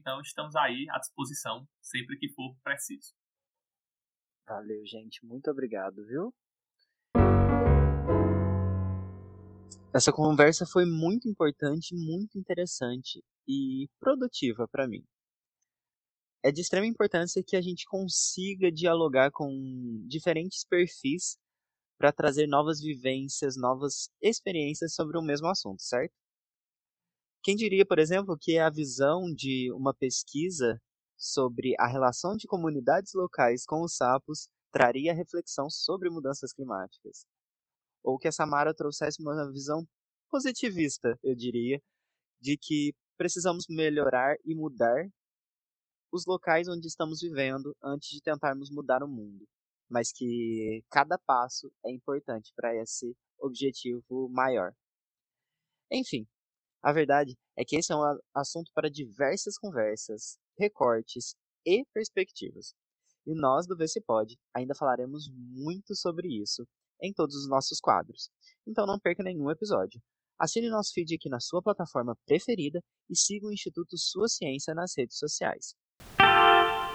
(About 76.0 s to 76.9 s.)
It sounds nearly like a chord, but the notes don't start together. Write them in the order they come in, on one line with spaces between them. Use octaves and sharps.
G4 A4 F4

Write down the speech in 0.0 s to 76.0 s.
Então, estamos aí à disposição sempre que for preciso. Valeu, gente. Muito obrigado, viu? Essa conversa foi muito importante, muito interessante e produtiva para mim. É de extrema importância que a gente consiga dialogar com diferentes perfis para trazer novas vivências, novas experiências sobre o mesmo assunto, certo? Quem diria, por exemplo, que a visão de uma pesquisa sobre a relação de comunidades locais com os sapos traria reflexão sobre mudanças climáticas? Ou que a Samara trouxesse uma visão positivista, eu diria, de que precisamos melhorar e mudar os locais onde estamos vivendo antes de tentarmos mudar o mundo mas que cada passo é importante para esse objetivo maior. Enfim, a verdade é que esse é um assunto para diversas conversas, recortes e perspectivas. E nós do VCPod ainda falaremos muito sobre isso em todos os nossos quadros. Então não perca nenhum episódio. Assine nosso feed aqui na sua plataforma preferida e siga o Instituto Sua Ciência nas redes sociais.